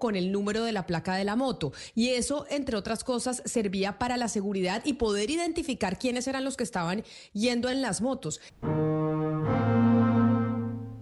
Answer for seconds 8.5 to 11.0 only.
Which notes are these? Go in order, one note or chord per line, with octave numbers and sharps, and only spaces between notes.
D#3
A2 A#3 C4